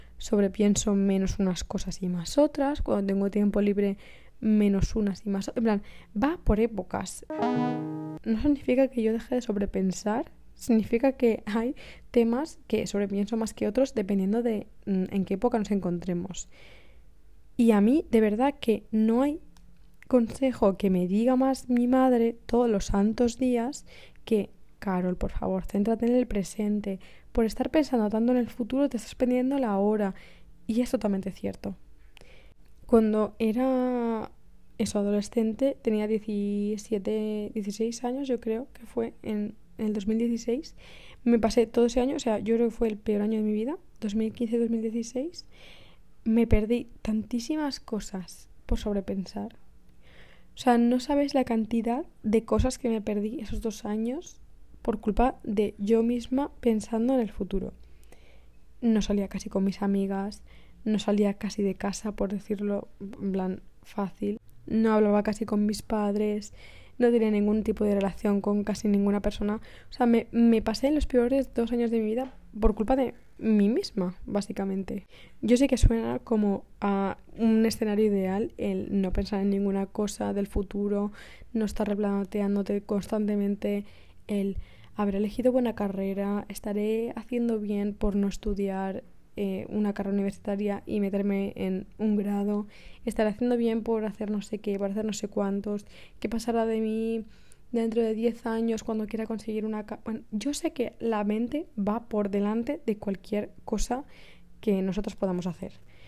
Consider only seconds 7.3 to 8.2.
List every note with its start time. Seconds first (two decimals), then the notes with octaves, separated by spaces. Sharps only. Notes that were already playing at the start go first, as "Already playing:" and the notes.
Already playing: D#4
7.39 A#3 G#4
7.46 B3
7.56 D#3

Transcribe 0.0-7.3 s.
sobrepienso menos unas cosas y más otras. Cuando tengo tiempo libre, menos unas y más. En plan, va por épocas.